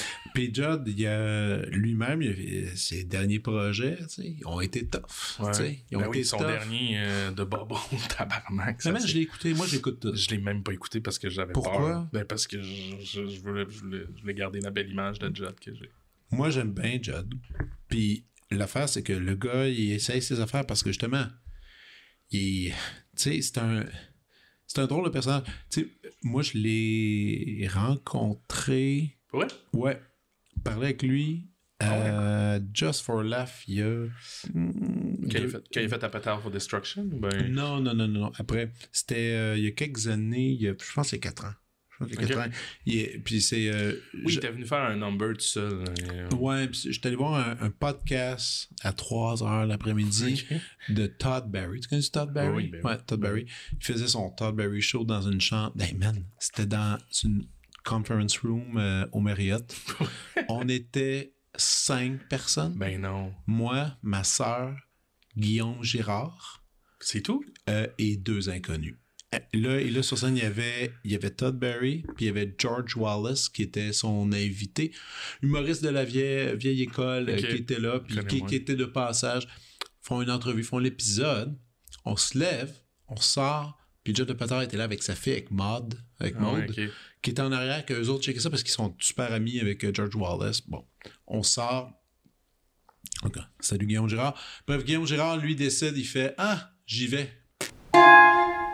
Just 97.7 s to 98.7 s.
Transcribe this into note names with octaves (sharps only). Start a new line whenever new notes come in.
F4 G#5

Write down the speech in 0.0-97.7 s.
Puis Judd, il y a lui-même, ses derniers projets, tu sais, ils ont été tough, Ouais. ils ont Ben oui, été son tough. dernier euh, de Bobo, tabarnak. Ça, je l'ai écouté, moi j'écoute tout. Je l'ai même pas écouté parce que j'avais Pourquoi? peur. Ben parce que je, je, je voulais, je, voulais, je voulais garder la belle image de Judd que j'ai. Moi, j'aime bien Judd. Puis l'affaire, c'est que le gars, il essaye ses affaires parce que justement, il tu sais, c'est un, c'est un drôle de personnage. Tu sais, moi, je l'ai rencontré, Ouais? ouais, parlé avec lui, euh, Just for Laugh, il y a... hmm, Quand il a fait, quand il a fait Appetite for Destruction? Ben, Non, non, non, non, non. Après, c'était euh, il y a quelques années, il y a, je pense que c'est 4 ans. Je pense que c'est 4 Ok. ans. Il est- puis c'est... euh, oui, je- était venu faire un number tout seul. euh, Ouais, puis j'étais allé voir un, un podcast à 3 heures l'après-midi de Todd Barry. Tu connais Todd Barry? Oui, ben oui. ouais, Todd Barry. Il faisait son Todd Barry show dans une chambre. Hey man, c'était dans une conference room euh, au Marriott. On était cinq personnes. Ben non. Moi, ma sœur, Guillaume Girard C'est tout? euh, et deux inconnus. Euh, Là, et là, sur scène, il y avait, il y avait Todd Barry, puis il y avait George Wallace, qui était son invité, humoriste de la vieille, vieille école, euh, qui était là, puis qui, était de passage. Font une entrevue, font l'épisode. On se lève, on sort, puis John Pater était là avec sa fille, avec Maud, avec Ah Maud, qui était en arrière, que eux autres checkaient ça parce qu'ils sont super amis avec euh, George Wallace. Bon, on sort. Ok, salut Guillaume Girard. Bref, Guillaume Girard, lui, décide, il fait Ah, j'y vais.